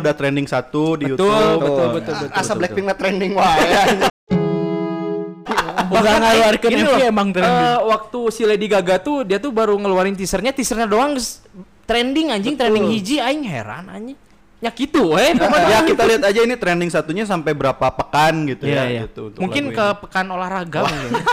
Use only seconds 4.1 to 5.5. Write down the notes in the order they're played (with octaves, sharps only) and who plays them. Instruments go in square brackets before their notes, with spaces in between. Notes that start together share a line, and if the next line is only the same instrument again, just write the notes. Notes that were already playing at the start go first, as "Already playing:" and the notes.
[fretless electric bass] D#3 F3 F#3 [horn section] E4 G#4